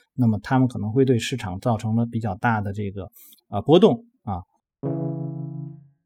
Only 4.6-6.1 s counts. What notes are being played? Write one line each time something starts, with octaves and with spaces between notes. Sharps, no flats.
C#3 E3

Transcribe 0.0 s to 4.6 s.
那么他们可能会对市场造成了比较大的这个啊波动啊。